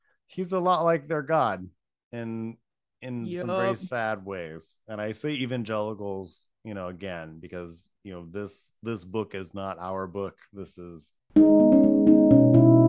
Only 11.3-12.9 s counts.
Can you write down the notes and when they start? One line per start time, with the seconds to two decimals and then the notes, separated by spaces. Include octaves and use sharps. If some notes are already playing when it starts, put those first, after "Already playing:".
11.36 G#3 D#4
11.60 B3
11.72 C#4
11.84 G#3
12.07 B3 D#4
12.31 B2 C#4
12.54 B2 E4